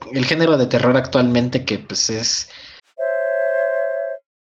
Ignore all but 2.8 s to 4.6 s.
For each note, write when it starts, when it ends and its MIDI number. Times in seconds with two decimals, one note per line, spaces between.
2.99 4.13 72
2.99 4.13 73
2.99 4.13 76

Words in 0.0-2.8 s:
género de terror actualmente, que pues es